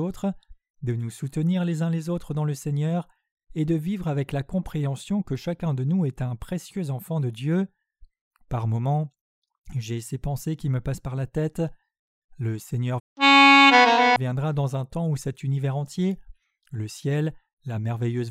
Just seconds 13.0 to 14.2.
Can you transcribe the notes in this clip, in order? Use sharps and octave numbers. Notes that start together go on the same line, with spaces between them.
C#4
B3
A#3
B3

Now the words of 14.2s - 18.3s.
viendra dans un temps où cet univers entier, le ciel, la merveilleuse